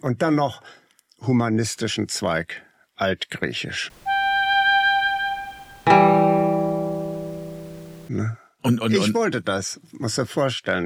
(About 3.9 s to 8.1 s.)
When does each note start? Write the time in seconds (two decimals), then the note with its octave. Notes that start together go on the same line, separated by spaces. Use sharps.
4.06 G5
5.87 E3 G3